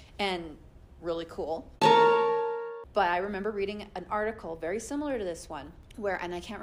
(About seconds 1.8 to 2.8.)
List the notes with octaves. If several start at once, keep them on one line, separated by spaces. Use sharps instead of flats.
A#4 C#5 A5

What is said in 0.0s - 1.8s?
And really cool.